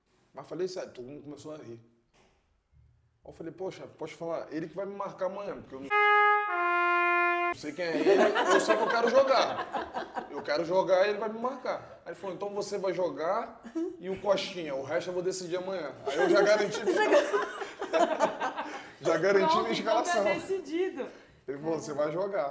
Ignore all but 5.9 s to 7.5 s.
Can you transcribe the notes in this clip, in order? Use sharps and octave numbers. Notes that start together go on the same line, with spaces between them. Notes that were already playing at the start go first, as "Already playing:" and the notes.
Already playing: G#4
F4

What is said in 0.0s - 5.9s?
Mas falei sério, todo mundo começou a rir. Aí eu falei, poxa, posso falar, ele que vai me marcar amanhã, porque eu não